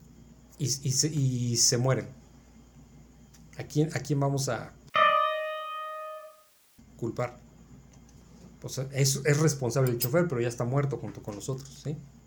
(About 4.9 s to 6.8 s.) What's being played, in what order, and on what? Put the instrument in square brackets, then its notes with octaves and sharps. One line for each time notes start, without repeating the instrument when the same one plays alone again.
[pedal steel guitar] D5 D#5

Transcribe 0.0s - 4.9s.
y, y se, y se mueren. ¿A quién, ¿A quién vamos a